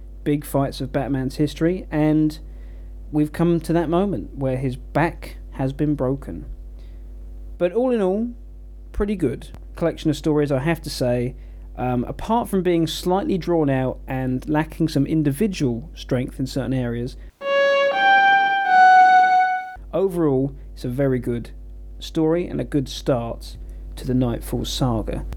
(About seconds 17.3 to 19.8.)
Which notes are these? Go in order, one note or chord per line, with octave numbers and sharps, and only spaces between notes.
C#5
G5
F#5